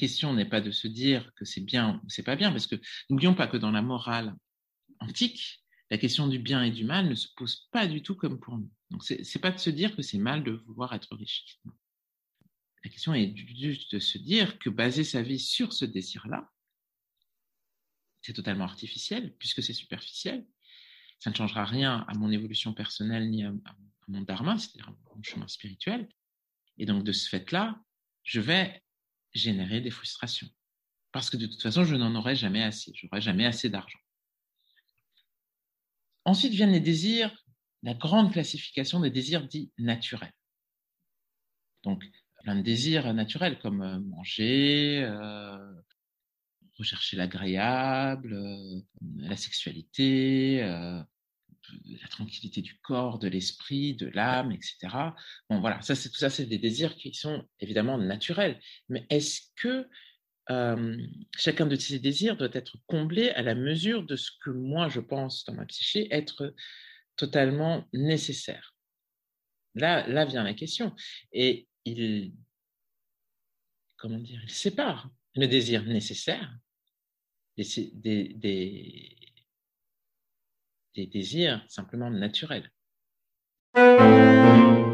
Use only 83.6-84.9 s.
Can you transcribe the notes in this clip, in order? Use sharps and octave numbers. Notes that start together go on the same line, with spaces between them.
B3
A2 C4
A#2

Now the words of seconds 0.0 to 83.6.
question n'est pas de se dire que c'est bien ou c'est pas bien, parce que n'oublions pas que dans la morale antique, la question du bien et du mal ne se pose pas du tout comme pour nous. Donc c'est pas de se dire que c'est mal de vouloir être riche. La question est juste de se dire que baser sa vie sur ce désir-là, c'est totalement artificiel puisque c'est superficiel. Ça ne changera rien à mon évolution personnelle ni à, mon dharma, c'est-à-dire mon chemin spirituel. Et donc de ce fait-là, je vais générer des frustrations. Parce que de toute façon, je n'en aurai jamais assez. Je n'aurai jamais assez d'argent. Ensuite viennent les désirs, la grande classification des désirs dits naturels. Donc, plein de désirs naturels comme euh, manger, euh, rechercher l'agréable, euh, la sexualité, la tranquillité du corps, de l'esprit, de l'âme, etc. Bon, voilà, ça, c'est tout ça, c'est des désirs qui sont évidemment naturels. Mais est-ce que chacun de ces désirs doit être comblé à la mesure de ce que moi, je pense dans ma psyché être totalement nécessaire? Là, là vient la question. Et il, comment dire, il sépare le désir nécessaire des, désirs simplement naturels.